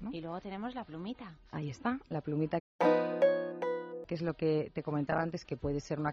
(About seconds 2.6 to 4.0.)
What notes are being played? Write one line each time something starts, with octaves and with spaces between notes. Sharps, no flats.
F3 B3 D#4 B4
C#5
B4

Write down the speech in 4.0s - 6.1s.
que es lo que te comentaba antes, que puede ser una